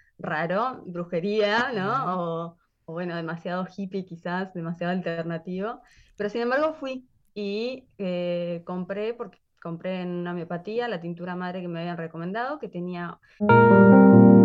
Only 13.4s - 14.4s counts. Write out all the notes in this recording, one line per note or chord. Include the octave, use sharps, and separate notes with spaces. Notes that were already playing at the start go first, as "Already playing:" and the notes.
Already playing: G#3
A#2 A#4
G3
C4
A#2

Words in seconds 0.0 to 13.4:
raro, brujería, ¿no? o bueno, demasiado hippie quizás, demasiado alternativo, pero sin embargo fui y eh, compré, porque compré en una homeopatía la tintura madre que me habían recomendado, que tenía